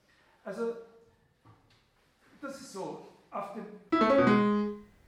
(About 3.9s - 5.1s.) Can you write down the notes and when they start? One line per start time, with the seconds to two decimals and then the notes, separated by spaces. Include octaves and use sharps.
3.92 E4
4.01 A3
4.10 C#4
4.18 B2
4.27 G#3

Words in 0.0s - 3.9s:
also, das ist so, auf dem,